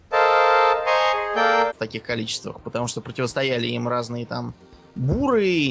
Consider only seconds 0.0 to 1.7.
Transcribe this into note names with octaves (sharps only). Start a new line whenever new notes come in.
A4 A#4 C5 D#5 F5 A5
C5 D#5 G#5 A#5 C6 C#6
G#4
A#3 A4 A#4 D5 G5 G6